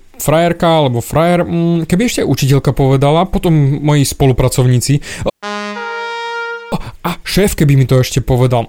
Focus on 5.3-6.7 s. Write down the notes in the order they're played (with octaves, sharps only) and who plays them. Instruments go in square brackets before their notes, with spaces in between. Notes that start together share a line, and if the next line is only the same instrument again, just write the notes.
[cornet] G#3
A#4